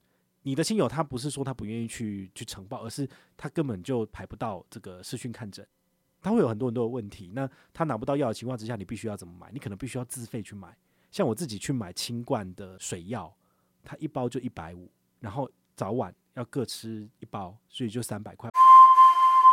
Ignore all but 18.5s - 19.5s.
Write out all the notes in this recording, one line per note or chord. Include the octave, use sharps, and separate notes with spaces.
C6
C6